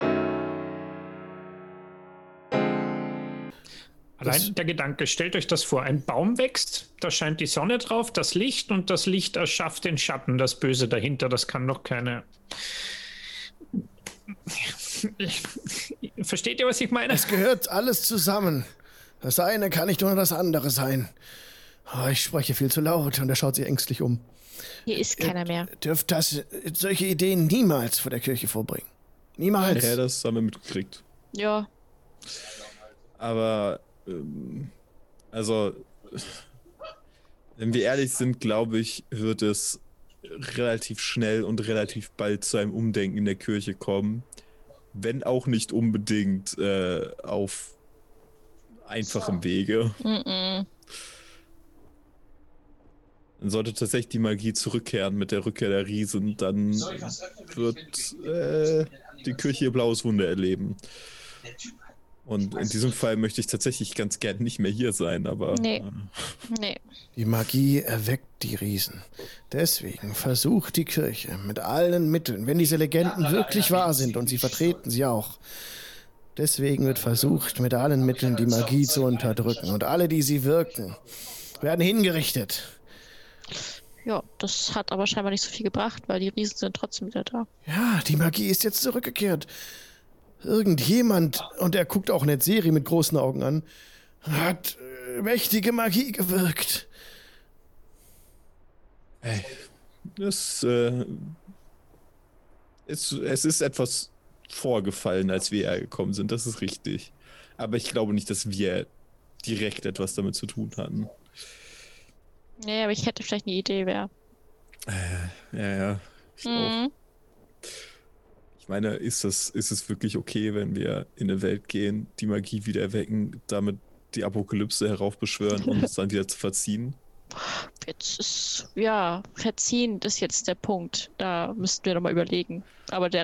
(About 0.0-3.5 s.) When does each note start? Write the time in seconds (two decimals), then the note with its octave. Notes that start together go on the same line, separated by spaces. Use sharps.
0.01 F#2 D#3 F#3 A3 C#4
2.52 D3 F3 G#3 C4